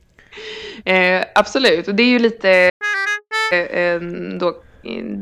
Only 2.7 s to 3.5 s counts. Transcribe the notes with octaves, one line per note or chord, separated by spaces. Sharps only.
G#4
G4
G#4
A4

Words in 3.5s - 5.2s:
eh, då,